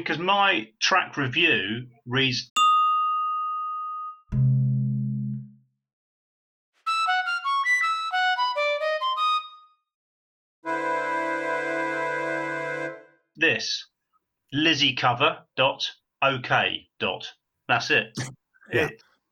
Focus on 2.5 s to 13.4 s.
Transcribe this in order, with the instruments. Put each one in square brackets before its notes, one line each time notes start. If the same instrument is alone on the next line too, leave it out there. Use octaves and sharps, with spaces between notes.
[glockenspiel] D#6 F7
[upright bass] C3 G#3
[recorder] E6
F#5
F6
C#6
B6
E6
F#5
B5
D5
D#5
C6
D#6
[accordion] D3 E4 B4 C5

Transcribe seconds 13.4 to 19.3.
this: Lizzy cover dot okay dot. That's it. Yeah. It-